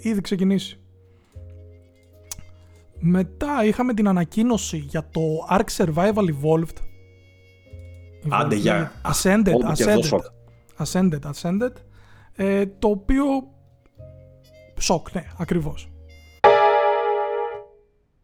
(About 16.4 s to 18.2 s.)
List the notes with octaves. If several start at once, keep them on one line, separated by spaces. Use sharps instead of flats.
G#4 A#4 D5 E5 G#5